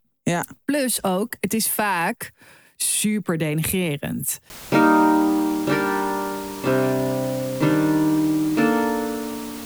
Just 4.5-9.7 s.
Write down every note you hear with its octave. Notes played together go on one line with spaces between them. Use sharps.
G3 A#3 D#4 A#4
G3 D4 G4 A#4
C3 G3 D4
D#3 G3 D4
A#3 D4 A4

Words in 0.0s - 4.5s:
Ja. Plus ook, het is vaak super denigrerend.